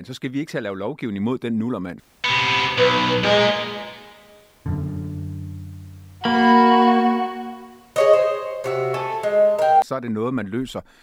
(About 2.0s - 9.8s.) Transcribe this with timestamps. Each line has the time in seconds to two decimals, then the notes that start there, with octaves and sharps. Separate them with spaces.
2.25 C3 B3
2.78 B1 B4
3.24 A#2 G#3 A#4
4.66 F#2 D3
6.25 A#3 F#4 B5
7.96 G#4 C#5 D#5
8.13 C5
8.64 C3 F#4 E5
8.94 A3 A4 G#5
9.23 G#3
9.59 A#4 G5